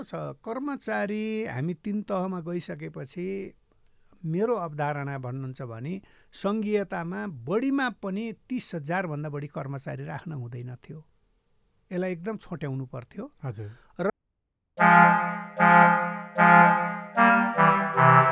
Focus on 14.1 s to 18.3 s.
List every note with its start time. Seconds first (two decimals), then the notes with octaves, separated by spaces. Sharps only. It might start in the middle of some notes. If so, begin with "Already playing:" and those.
14.79 F3 G#3
15.58 F3 G#3
16.38 F3 G#3
17.17 G3 A#3
17.56 E3 G3
17.96 C3 E3